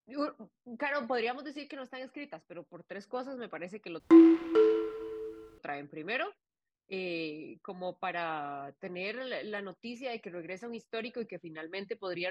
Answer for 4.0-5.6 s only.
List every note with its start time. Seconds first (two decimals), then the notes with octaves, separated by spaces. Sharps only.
4.11 E4
4.55 A4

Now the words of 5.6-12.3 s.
traen. Primero, eh, como para tener la noticia de que regresa un histórico y que finalmente podría